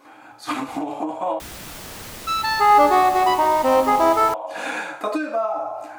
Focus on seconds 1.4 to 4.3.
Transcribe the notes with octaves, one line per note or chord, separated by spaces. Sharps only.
E6
A5
G#4
D4
F#4
F#4
B5
D#4
C4
G#4
E4
A4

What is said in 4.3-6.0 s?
例えば